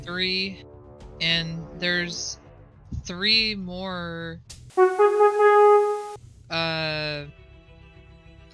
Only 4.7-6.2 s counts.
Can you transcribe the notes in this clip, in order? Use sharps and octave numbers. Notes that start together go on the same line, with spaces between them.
F#4
G#4
G#4
G#4